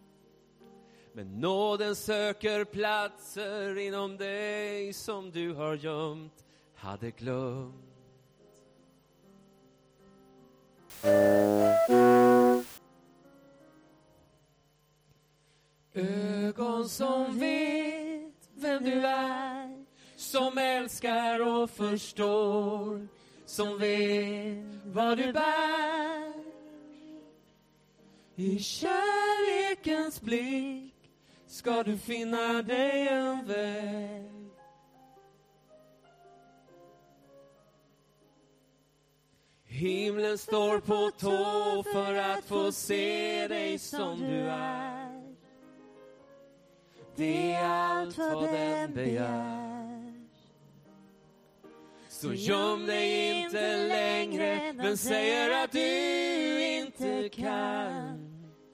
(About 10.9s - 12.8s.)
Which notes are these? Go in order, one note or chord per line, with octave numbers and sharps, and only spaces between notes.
G#2 D5
E5
B3 F#4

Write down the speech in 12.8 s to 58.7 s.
Ögon som vet vem du är, som älskar och förstår, som vet vad du bär i kärlekens blick ska du finna dig en väg. Himlen står på tå för att få se dig som du är. Det är allt vad den begär. Så göm dig inte längre, men säger att du inte kan